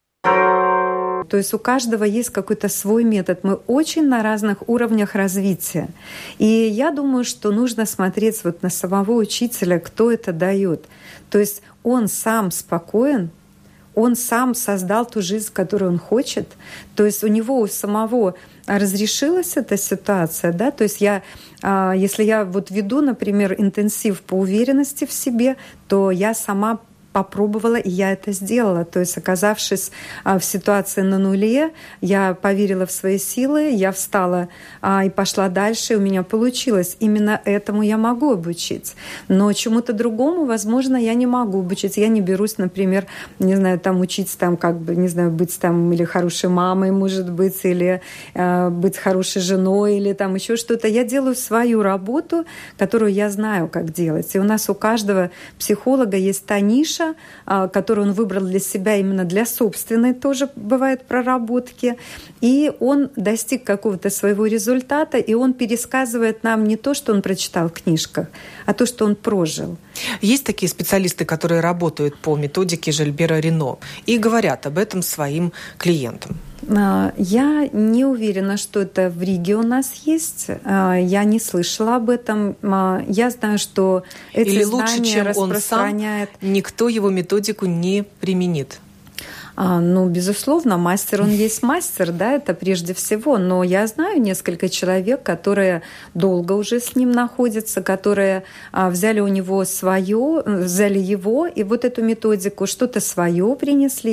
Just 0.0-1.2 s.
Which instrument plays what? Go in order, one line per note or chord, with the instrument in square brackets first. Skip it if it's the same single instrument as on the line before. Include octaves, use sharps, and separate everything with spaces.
[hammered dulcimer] F#3 A4 A#4 C5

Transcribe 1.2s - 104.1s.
То есть у каждого есть какой-то свой метод. Мы очень на разных уровнях развития. И я думаю, что нужно смотреть вот на самого учителя, кто это дает. То есть он сам спокоен, он сам создал ту жизнь, которую он хочет. То есть у него у самого разрешилась эта ситуация, да, то есть я, а, если я вот веду, например, интенсив по уверенности в себе, то я сама попробовала, и я это сделала. То есть, оказавшись а, в ситуации на нуле, я поверила в свои силы, я встала а, и пошла дальше, и у меня получилось. Именно этому я могу обучить. Но чему-то другому, возможно, я не могу обучить. Я не берусь, например, не знаю, там учить, там, как бы, не знаю, быть там или хорошей мамой, может быть, или э, быть хорошей женой, или там еще что-то. Я делаю свою работу, которую я знаю, как делать. И у нас у каждого психолога есть та ниша, ниша, которую он выбрал для себя именно для собственной, тоже бывает проработки. И он достиг какого-то своего результата, и он пересказывает нам не то, что он прочитал в книжках, а то, что он прожил. Есть такие специалисты, которые работают по методике Жильбера Рено и говорят об этом своим клиентам. А, я не уверена, что это в Риге у нас есть. А, я не слышала об этом. А, я знаю, что эти Или лучше, чем он сам, никто его методику не применит. А, ну, безусловно, мастер, он есть мастер, да, это прежде всего. Но я знаю несколько человек, которые долго уже с ним находятся, которые а, взяли у него свое, взяли его и вот эту методику, что-то свое принесли.